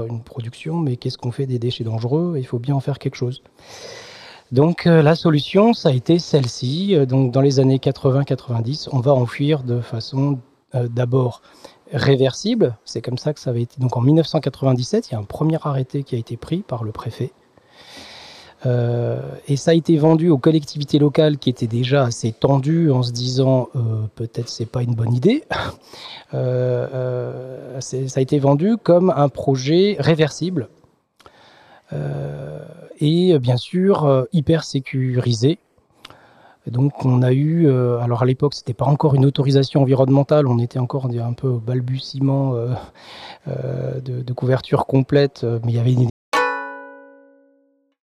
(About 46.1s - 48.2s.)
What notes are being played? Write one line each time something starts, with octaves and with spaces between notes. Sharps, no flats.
C#4 A4 B4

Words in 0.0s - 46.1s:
une production, mais qu'est-ce qu'on fait des déchets dangereux? Il faut bien en faire quelque chose. Donc la solution, ça a été celle-ci. Donc dans les années 80-90, on va enfuir de façon d'abord réversible. C'est comme ça que ça avait été. Donc en 1997, il y a un premier arrêté qui a été pris par le préfet euh, et ça a été vendu aux collectivités locales qui étaient déjà assez tendues en se disant euh, peut-être c'est pas une bonne idée. Euh, ça a été vendu comme un projet réversible et bien sûr hyper sécurisé donc on a eu, euh, alors à l'époque c'était pas encore une autorisation environnementale, on était encore un peu au balbutiement euh, euh, de, couverture complète, mais il y avait une